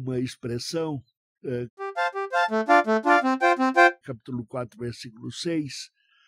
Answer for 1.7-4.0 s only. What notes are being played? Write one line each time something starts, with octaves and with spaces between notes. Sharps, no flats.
G4
C5 F5 A5
G4
C5 F5 A5
A3
D4 F4 D5 F5
A3
D4 F4 D5 F5
C4
F4 C5 G5
C4
F4 C5 G5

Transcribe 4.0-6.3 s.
capítulo 4, versículo 6,